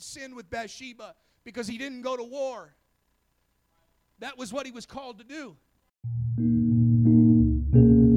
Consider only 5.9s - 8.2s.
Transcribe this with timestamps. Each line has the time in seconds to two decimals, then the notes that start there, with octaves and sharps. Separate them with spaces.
6.04 A#2
6.38 A#3 D#4
6.71 A#2
7.05 A#3 D#4
7.38 C#2
7.73 B2 A#3 C#4 G#4